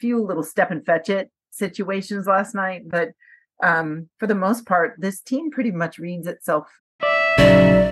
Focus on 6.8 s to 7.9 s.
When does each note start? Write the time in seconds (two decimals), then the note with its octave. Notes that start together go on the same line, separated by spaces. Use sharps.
7.03 D5 E5
7.38 A#1 C#3 F#3 D#4 D5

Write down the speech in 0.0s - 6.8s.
few little step and fetch it situations last night, but um, for the most part, this team pretty much reads itself,